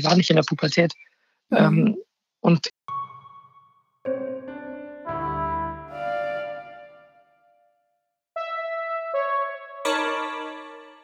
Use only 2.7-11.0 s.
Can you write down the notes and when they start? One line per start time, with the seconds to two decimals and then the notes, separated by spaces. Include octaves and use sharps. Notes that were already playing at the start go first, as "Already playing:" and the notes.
2.88 C#6
4.05 C4 C5 C#5
4.48 D4
5.06 D2 G3 E4
5.91 D5 F5
8.36 E5
9.14 C#5
9.85 D#4 A#4 C#5 A5 B5 D6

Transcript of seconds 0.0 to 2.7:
ich war nicht in der Pubertät. Mhm. Ähm, und